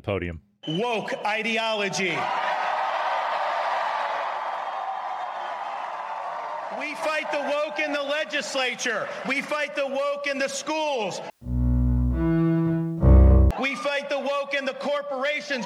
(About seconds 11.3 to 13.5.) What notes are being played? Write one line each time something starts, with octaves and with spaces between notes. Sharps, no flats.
B1
E3
C2 F#2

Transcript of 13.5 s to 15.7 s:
We fight the woke in the corporations.